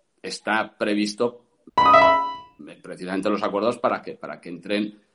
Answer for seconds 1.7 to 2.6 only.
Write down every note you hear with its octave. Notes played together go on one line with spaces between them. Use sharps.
B5
D#6
E5
B5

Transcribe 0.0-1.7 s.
está previsto